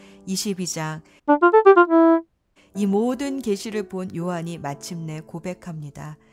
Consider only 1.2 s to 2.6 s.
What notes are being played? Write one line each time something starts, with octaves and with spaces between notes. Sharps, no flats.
D4
F4
A4
G4
F4
E4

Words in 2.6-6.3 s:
이 모든 계시를 본 요한이 마침내 고백합니다.